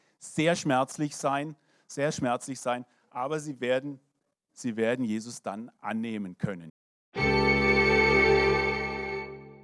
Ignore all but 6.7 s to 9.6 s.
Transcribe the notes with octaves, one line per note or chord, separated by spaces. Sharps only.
C#2 G4 A4 C#7